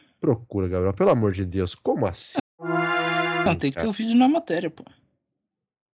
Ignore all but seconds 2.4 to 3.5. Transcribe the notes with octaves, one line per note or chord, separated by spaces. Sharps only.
E3 F4 F5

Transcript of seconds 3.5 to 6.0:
não, tem que ter o vídeo na matéria, pô.